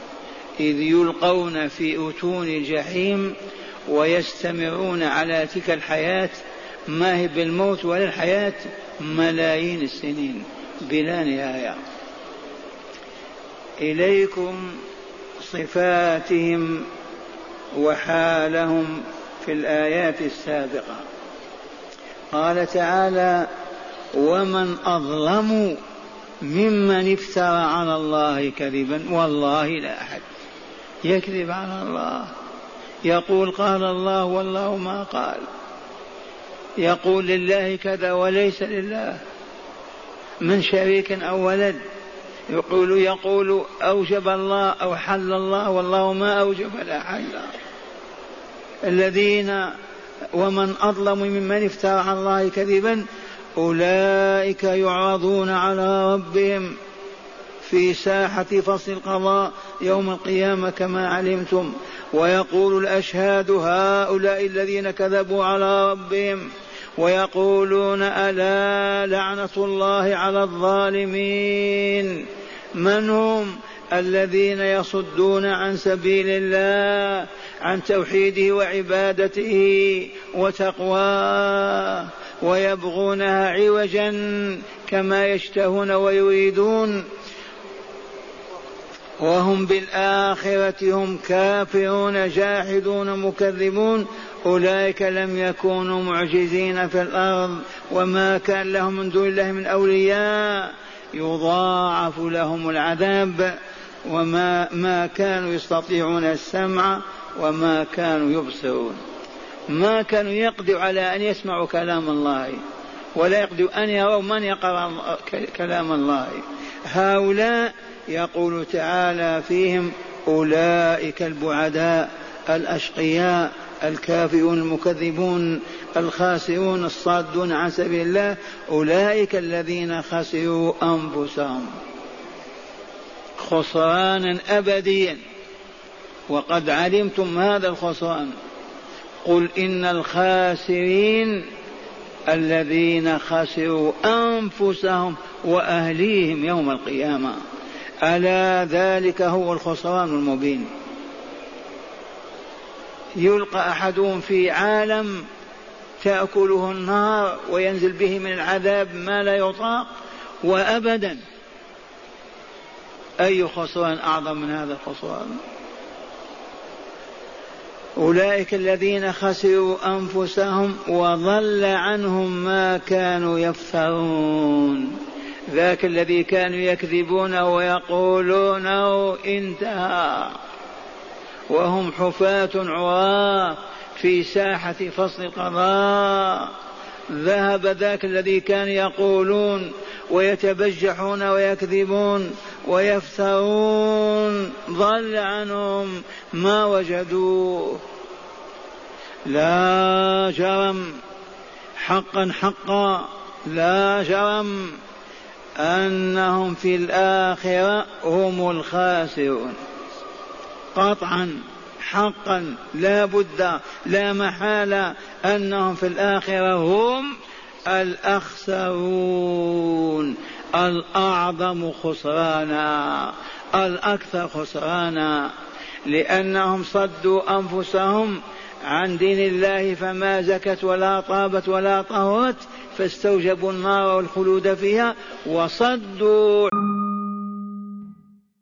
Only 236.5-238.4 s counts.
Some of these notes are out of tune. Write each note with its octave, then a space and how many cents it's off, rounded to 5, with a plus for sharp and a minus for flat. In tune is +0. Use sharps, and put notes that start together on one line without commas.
G#3 -40 D#6 -25